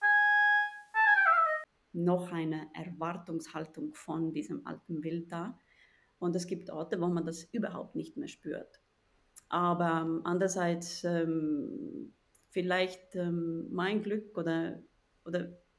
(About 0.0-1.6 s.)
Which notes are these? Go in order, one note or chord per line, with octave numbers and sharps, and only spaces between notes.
G#5
A5
G#5
G5
E5
F5
E5
D#5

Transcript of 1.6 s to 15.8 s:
noch eine Erwartungshaltung von diesem alten Bild da. Und es gibt Orte, wo man das überhaupt nicht mehr spürt. Aber ähm, andererseits ähm, vielleicht ähm, mein Glück oder, oder